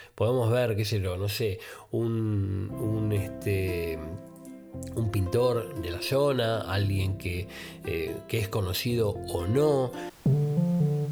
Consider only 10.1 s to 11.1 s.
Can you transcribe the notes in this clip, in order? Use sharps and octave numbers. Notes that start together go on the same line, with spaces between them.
C3
D3
F3
D3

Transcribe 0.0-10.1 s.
Podemos ver, qué sé yo, no sé, un, un este un pintor de la zona, alguien que, eh, es conocido o no,